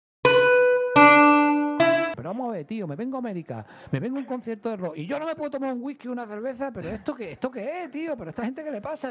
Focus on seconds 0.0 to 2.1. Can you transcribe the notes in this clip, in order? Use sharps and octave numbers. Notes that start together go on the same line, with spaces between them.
B4
D4
E4